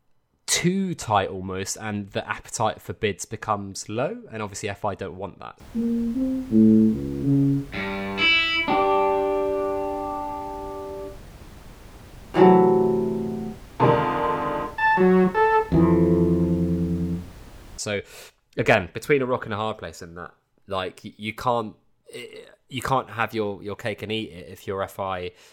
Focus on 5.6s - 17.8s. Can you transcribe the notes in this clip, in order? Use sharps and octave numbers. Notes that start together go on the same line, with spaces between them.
A#3
C4
A2
C#2
C#3
G2
E4
D4 G4
C3 E3 F#3 A3
F2 D3 D#3 G#3 D4 A#4
A5
F#3
A4
F2 E3